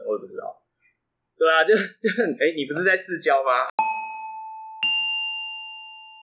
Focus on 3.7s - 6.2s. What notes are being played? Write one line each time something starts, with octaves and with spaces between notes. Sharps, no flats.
A5
F7